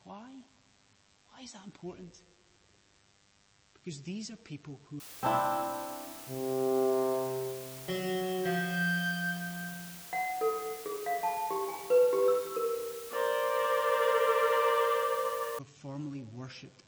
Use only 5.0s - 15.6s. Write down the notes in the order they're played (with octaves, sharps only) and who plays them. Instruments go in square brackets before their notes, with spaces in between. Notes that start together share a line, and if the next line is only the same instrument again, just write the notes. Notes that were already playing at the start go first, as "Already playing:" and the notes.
[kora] C4 D4 E4
[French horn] C3
[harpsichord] F#3
[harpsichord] F3 [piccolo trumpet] G6
[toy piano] F#5
A4
G#4
F5
A5
G4
G#5
B4
G4
E6
A#4
[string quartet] A#4 C5 D5